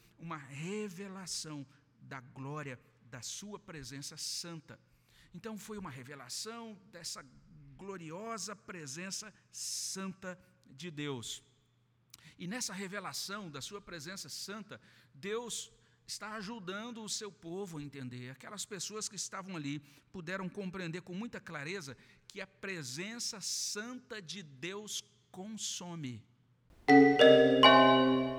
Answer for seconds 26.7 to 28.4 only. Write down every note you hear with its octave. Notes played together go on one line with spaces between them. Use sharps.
C#3 C#4 A4 F#5 B6
C3 A#4 D5 D#5
C#5 D#5 E5 G#5 C6 C#6